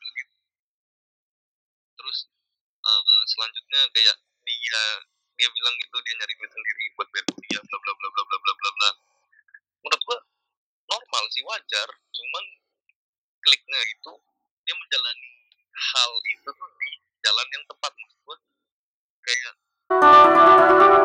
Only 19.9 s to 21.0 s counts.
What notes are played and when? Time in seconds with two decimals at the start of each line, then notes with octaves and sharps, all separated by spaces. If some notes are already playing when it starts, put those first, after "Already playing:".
Already playing: E4 F#4
20.02 D4
20.13 D4
20.24 E4
20.35 E4
20.46 F#4
20.58 E4
20.69 F#4
20.80 G4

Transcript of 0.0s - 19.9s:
bilang gitu. Terus eh, selanjutnya kayak dia dia bilang gitu dia nyari duit sendiri buat bayar kuliah bla bla bla bla bla bla bla. Menurut gua normal sih wajar. Cuman kliknya itu dia menjalani hal itu tuh di jalan yang tepat maksud kayak